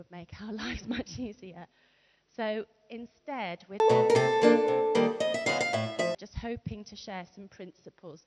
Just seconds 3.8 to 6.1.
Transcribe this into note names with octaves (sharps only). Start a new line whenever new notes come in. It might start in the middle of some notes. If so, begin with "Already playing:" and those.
Already playing: A4
B2 F#3 A3
A#4
C3 A4
F3 A#3 D4
C3
D#3 G3 A#3
F2 D#5
E5
C#3 E3 G#3 B3 F5
F5
A2 E5
F3 E5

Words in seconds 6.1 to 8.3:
just hoping to share some principles